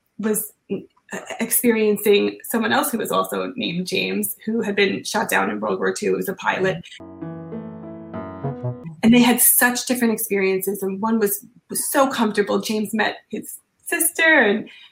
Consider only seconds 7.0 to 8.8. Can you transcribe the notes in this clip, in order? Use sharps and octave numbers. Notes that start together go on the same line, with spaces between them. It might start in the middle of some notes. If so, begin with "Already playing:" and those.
Already playing: F#2 E4
E3
A3
E4
F#2
C#3 B3
B2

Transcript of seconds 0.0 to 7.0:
was uh, experiencing someone else who was also named james who had been shot down in world war ii who was a pilot.